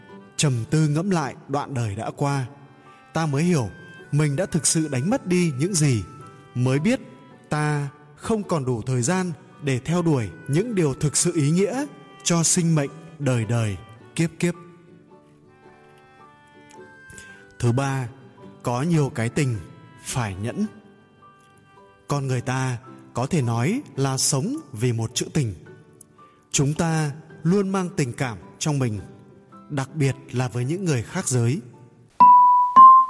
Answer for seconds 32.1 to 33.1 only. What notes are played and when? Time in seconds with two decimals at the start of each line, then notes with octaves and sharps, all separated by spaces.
32.20 B5
32.76 C6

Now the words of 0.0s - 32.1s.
trầm tư ngẫm lại đoạn đời đã qua, ta mới hiểu mình đã thực sự đánh mất đi những gì, mới biết ta không còn đủ thời gian để theo đuổi những điều thực sự ý nghĩa cho sinh mệnh đời đời kiếp kiếp. Thứ ba, có nhiều cái tình phải nhẫn. Con người ta có thể nói là sống vì một chữ tình. Chúng ta luôn mang tình cảm trong mình, đặc biệt là với những người khác giới.